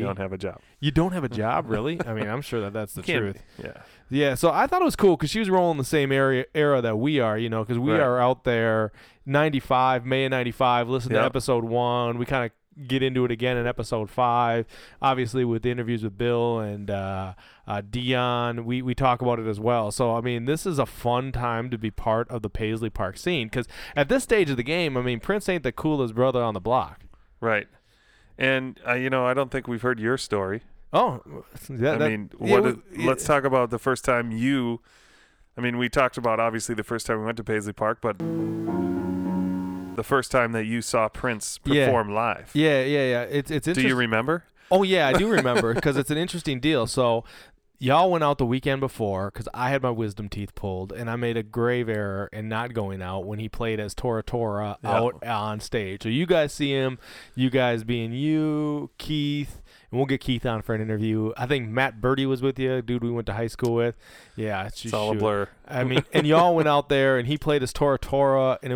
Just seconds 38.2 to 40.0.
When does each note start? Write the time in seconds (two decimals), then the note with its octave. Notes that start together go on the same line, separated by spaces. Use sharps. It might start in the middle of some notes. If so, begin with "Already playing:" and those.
Already playing: A2 E3
38.39 A2
38.67 F#2 F4
38.97 F#2
39.25 F#2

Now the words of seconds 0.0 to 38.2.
don't have a job. you don't have a job, really? I mean, I'm sure that that's the Can't truth. be. Yeah. Yeah, so I thought it was cool because she was rolling the same area era that we are, you know, because we Right. are out there 95, May of 95, listen to episode one. We kind of get into it again in episode five, obviously with the interviews with Bill and uh, uh, Dion. We, we talk about it as well. So, I mean, this is a fun time to be part of the Paisley Park scene because at this stage of the game, I mean, Prince ain't the coolest brother on the block. Right. And uh, you know, I don't think we've heard your story. Oh, that, I that- mean, yeah, what? we- did- let's talk about the first time you. I mean, we talked about obviously the first time we went to Paisley Park, but